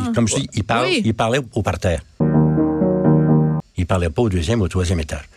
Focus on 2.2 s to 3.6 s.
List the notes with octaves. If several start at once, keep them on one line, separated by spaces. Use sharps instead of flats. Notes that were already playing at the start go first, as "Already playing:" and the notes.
Already playing: D#2 F#3
D#2
D#3
F#3
D#2
D#2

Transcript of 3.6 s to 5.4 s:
Il parlait pas au deuxième ou au troisième étage.